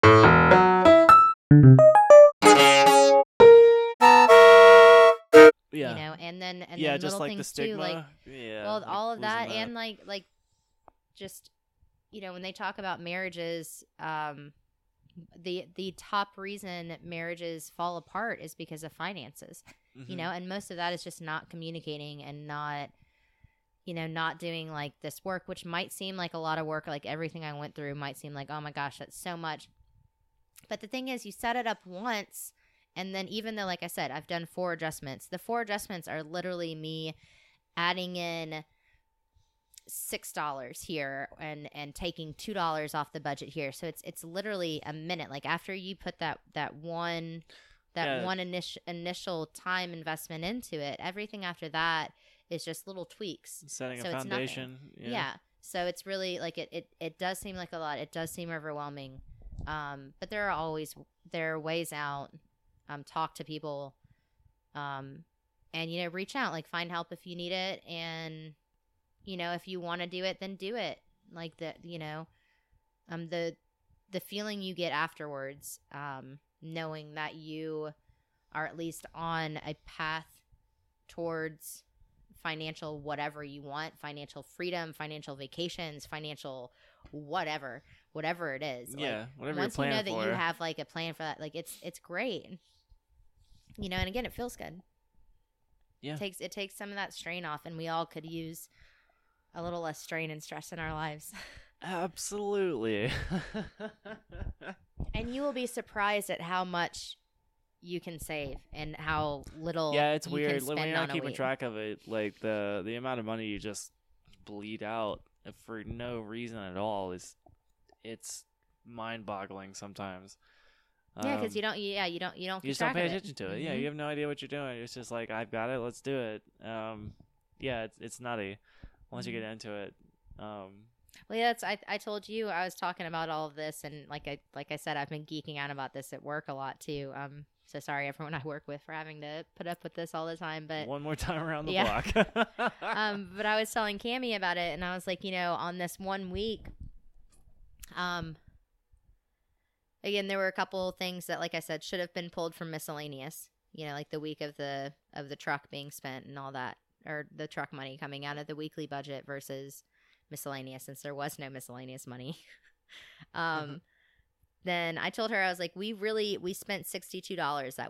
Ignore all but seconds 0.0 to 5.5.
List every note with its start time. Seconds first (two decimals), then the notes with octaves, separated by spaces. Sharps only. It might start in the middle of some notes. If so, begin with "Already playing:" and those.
0.03 A2
0.23 E1
0.51 F#3
0.85 E4
1.09 E6
1.51 D3
1.63 C3
1.79 D#5
1.95 G#5
2.10 D5
2.42 G2 G#4
2.55 C#3 C#4
2.86 C#4
3.40 A#4
4.02 B3 A5 A#5 E6
4.29 A#4 E5 C#6
5.34 D#4 A#4 E5 F6